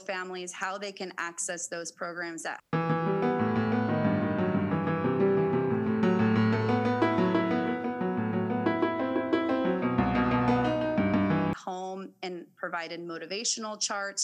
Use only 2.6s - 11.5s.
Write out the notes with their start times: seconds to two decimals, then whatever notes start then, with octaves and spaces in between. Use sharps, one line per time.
2.73 E3
2.89 E3
3.06 G3
3.22 B3
3.39 A2
3.56 A2
3.72 B3
3.89 D#3
4.05 G2
4.22 D#3
4.38 F#3
4.55 G2
4.71 E3
4.87 E3
5.04 C3
5.20 G3
5.37 E3
5.53 C3
5.70 A2
5.86 A2
6.03 F#3
6.19 A2
6.36 A2
6.52 A3
6.69 B3
6.85 B3
7.02 E4
7.18 F#3
7.35 E4
7.51 B3
7.67 B3
7.84 B3
8.01 F#3
8.17 A2
8.33 F#3
8.50 B3
8.66 E4
8.82 E4
8.99 C4
9.16 E4
9.33 E4
9.49 C4
9.65 F#3
9.82 B2
9.98 C2
10.15 B2
10.31 B2
10.48 B3
10.64 D#4
10.81 D#4
10.98 G2
11.14 G2
11.30 E3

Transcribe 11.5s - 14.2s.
home and provided motivational charts